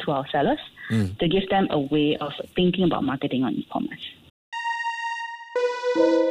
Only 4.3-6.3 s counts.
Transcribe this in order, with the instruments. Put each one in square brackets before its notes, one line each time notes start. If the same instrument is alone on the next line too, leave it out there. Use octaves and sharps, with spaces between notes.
[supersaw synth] A#5
B4
[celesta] E4 C5 D#5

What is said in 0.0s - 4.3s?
to our sellers to give them a way of thinking about marketing on e-commerce.